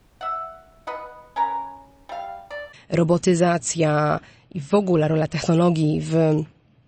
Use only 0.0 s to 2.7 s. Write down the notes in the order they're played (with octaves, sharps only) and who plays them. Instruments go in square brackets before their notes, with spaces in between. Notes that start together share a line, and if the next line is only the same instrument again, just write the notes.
[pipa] E5 F#5
B4 D#5 F#5
C#4 A#4 B4 A#5
G3 F5
D5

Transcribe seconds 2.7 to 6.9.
robotyzacja i w ogóle rola technologii w